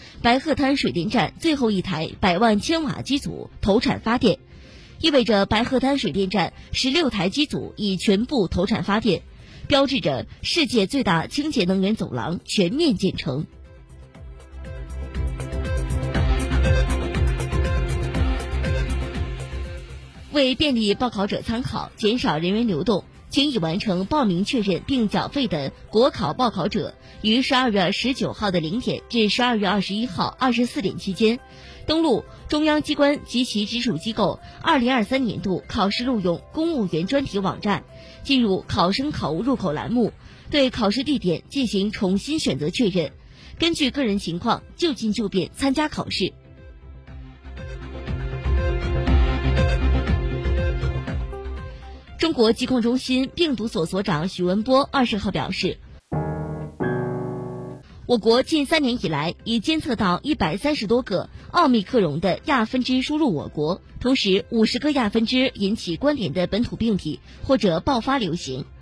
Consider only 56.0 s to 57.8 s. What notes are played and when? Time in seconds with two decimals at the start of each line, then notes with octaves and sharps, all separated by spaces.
56.12 G1 D#2 D#4 G#5
56.80 A#1 B2 D3 G6 G#6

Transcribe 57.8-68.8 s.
我国近三年以来已监测到一百三十多个奥密克戎的亚分支输入我国，同时五十个亚分支引起关联的本土病例或者爆发流行。